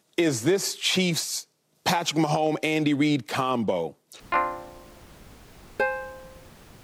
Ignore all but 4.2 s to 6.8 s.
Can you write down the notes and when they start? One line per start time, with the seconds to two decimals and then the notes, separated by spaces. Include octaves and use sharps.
4.32 C4 D4 F4
5.80 C5 G#5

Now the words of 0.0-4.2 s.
is this Chiefs Patrick Mahomes Andy Reid combo, or